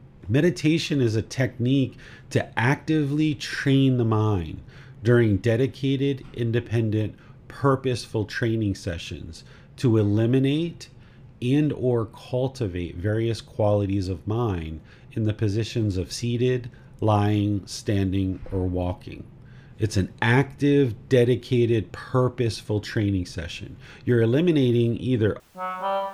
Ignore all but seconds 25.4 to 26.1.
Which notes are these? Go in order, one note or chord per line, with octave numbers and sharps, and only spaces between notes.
F#3
G3